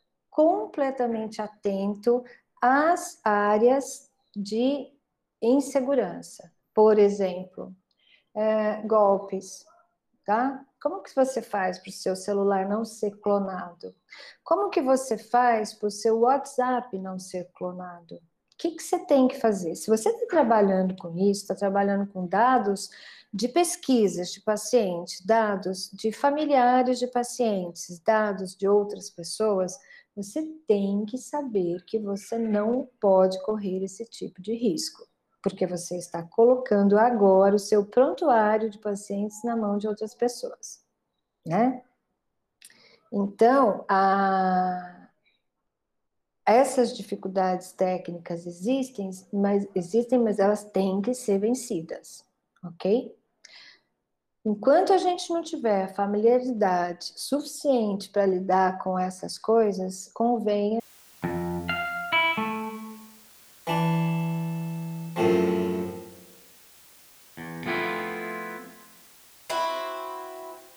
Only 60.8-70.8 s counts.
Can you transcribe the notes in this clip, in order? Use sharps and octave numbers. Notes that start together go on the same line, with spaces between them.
F2
F5
E4
A3
E3 D4
F#2 A2 C3 F3
E2
F3 A3 B3 C4 E4 F4
C4 E4 F#4